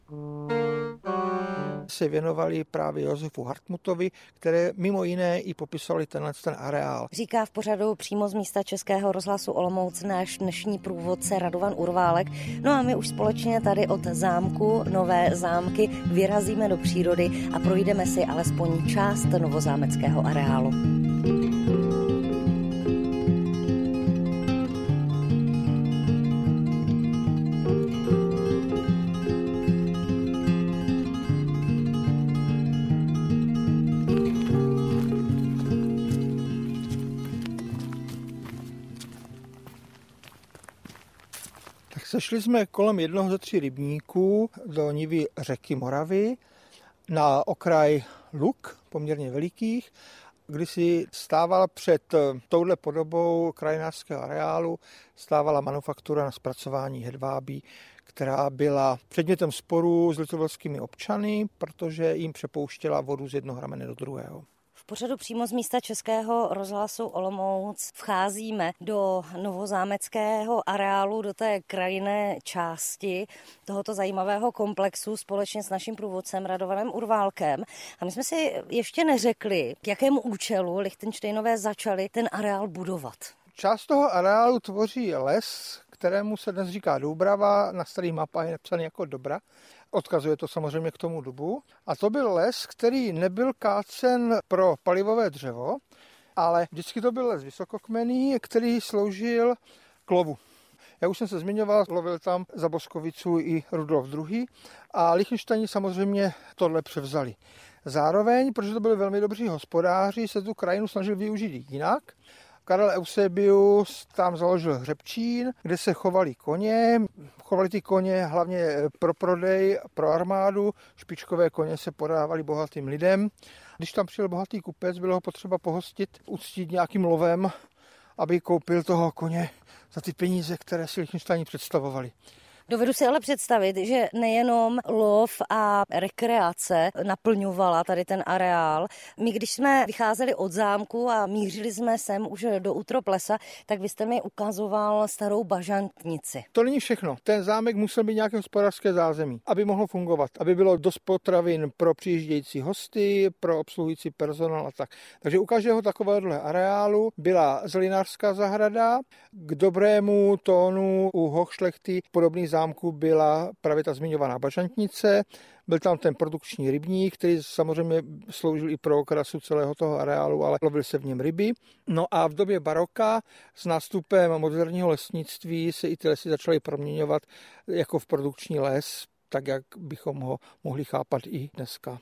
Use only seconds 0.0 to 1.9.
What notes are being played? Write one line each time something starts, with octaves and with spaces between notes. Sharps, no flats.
D3
A#3
F#3 G3 F#4
D3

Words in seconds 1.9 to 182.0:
se věnovaly právě Josefu Hartmutovi, které mimo jiné i popisovali tenhle ten areál. Říká v pořadu přímo z místa Českého rozhlasu Olomouc náš dnešní průvodce Radovan Urválek. No a my už společně tady od zámku Nové zámky vyrazíme do přírody a projdeme si alespoň část novozámeckého areálu. Sešli jsme kolem jednoho ze tří rybníků do nivy řeky Moravy na okraj luk, poměrně velikých, kdy si stávala před touhle podobou krajinářského areálu, stávala manufaktura na zpracování hedvábí, která byla předmětem sporu s litovskými občany, protože jim přepouštěla vodu z jednoho ramene do druhého pořadu přímo z místa Českého rozhlasu Olomouc vcházíme do novozámeckého areálu, do té krajinné části tohoto zajímavého komplexu společně s naším průvodcem Radovanem Urválkem. A my jsme si ještě neřekli, k jakému účelu Lichtensteinové začali ten areál budovat. Část toho areálu tvoří les, kterému se dnes říká Doubrava, na starých mapách je napsaný jako Dobra. Odkazuje to samozřejmě k tomu dubu. A to byl les, který nebyl kácen pro palivové dřevo, ale vždycky to byl les vysokokmený, který sloužil k lovu. Já už jsem se zmiňoval, lovil tam za Boskovicu i Rudolf II. a Lichtensteini samozřejmě tohle převzali. Zároveň, protože to byli velmi dobří hospodáři, se tu krajinu snažili využít jinak. Karel Eusebius tam založil hřebčín, kde se chovali koně. Chovali ty koně hlavně pro prodej, pro armádu. Špičkové koně se podávaly bohatým lidem. Když tam přijel bohatý kupec, bylo ho potřeba pohostit, uctít nějakým lovem, aby koupil toho koně za ty peníze, které si Lichtensteini představovali. Dovedu si ale představit, že nejenom lov a rekreace naplňovala tady ten areál. My, když jsme vycházeli od zámku a mířili jsme sem už do útrop lesa, tak vy jste mi ukazoval starou bažantnici. To není všechno. Ten zámek musel být nějaké hospodářské zázemí, aby mohlo fungovat, aby bylo dost potravin pro přijíždějící hosty, pro obsluhující personál a tak. Takže u každého takového areálu byla zelinářská zahrada, k dobrému tónu u hochšlechty podobných zámku byla právě ta zmiňovaná bažantnice, byl tam ten produkční rybník, který samozřejmě sloužil i pro okrasu celého toho areálu, ale lovil se v něm ryby. No a v době baroka s nástupem moderního lesnictví se i ty lesy začaly proměňovat jako v produkční les, tak jak bychom ho mohli chápat i dneska.